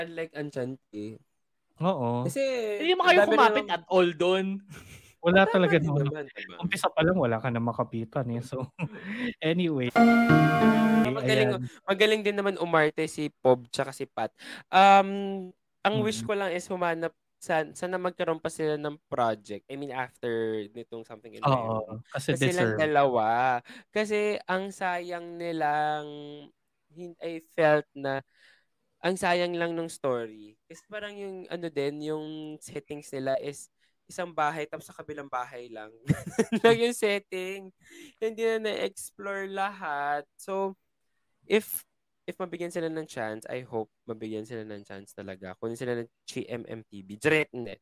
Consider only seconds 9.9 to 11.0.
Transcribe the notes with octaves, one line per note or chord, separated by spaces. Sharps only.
A#3 F5
D#3
A3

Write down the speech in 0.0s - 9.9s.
unlike Enchanté. oo. Kasi Hindi mo kayo kumapit at all doon. Wala Tama talaga naman. naman, diba? Umpisa pa lang, wala ka na makapitan eh. So, anyway,